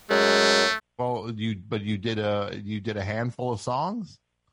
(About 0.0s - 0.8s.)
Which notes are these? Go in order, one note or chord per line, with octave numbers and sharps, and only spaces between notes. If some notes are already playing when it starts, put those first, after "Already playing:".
F#2 G#3 A3